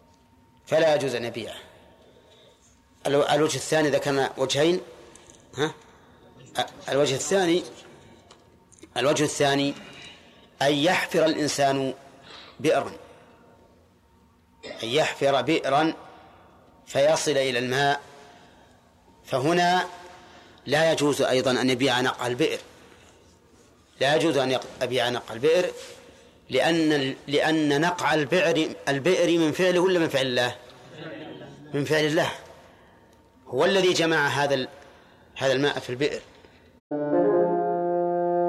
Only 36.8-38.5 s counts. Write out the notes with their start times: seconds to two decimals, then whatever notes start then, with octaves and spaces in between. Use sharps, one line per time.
36.91 D3
37.12 F3
37.24 G#3
37.33 F3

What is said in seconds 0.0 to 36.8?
فلا يجوز أن يبيعه. الوجه الثاني ذكرنا وجهين ها؟ الوجه الثاني الوجه الثاني أن يحفر الإنسان بئرا أن يحفر بئرا فيصل إلى الماء. فهنا لا يجوز أيضا أن يبيع نقع البئر. لا يجوز أن يبيع نقع البئر لأن لأن نقع البئر البئر من فعله ولا من فعل الله؟ من فعل الله. هو الذي جمع هذا هذا الماء في البئر.